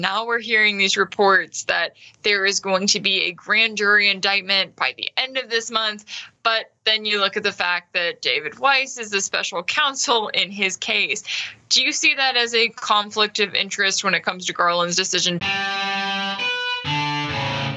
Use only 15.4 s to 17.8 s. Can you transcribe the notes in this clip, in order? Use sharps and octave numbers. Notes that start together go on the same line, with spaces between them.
G3
B4
D3
A2 C#3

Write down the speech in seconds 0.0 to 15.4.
Now we're hearing these reports that there is going to be a grand jury indictment by the end of this month. But then you look at the fact that David Weiss is the special counsel in his case. Do you see that as a conflict of interest when it comes to Garland's decision